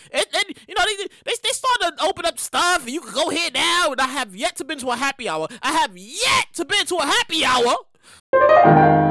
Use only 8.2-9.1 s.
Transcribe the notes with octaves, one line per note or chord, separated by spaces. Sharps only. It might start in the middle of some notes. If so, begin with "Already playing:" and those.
C5
D5
D#5
F5
F2 D#3 G#3 G5
G5
F5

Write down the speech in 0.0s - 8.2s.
And, and you know, they, they they starting to open up stuff, and you can go here now. And I have yet to been to a happy hour. I have yet to been to a happy hour,